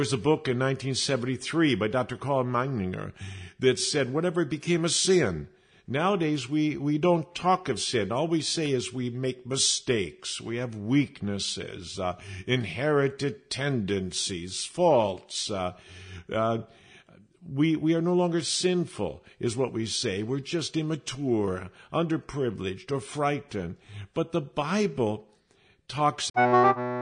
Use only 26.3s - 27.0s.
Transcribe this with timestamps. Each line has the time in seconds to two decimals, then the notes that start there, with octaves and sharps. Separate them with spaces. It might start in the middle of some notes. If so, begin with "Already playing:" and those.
26.36 B2 F#5
26.53 F#4
26.63 G4
26.75 B2